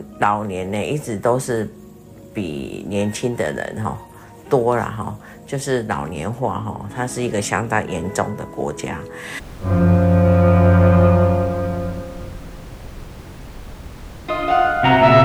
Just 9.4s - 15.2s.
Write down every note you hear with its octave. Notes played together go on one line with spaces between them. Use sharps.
F#2 F3
F4 D#5
F5 F#5
C3 F#4 A#5
A#2 C#3 E5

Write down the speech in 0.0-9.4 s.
老年呢，一直都是比年轻的人哈多了哈，就是老年化哈，它是一个相当严重的国家。